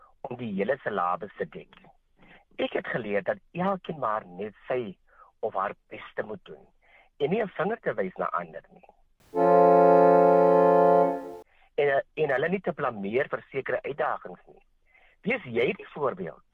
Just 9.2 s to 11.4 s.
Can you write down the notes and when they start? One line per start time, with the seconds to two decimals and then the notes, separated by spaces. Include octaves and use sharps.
9.35 F3 C#4 F4 A4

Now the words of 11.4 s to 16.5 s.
En en hulle nie te blameer vir sekere uitdagings nie. Wees jy die voorbeeld.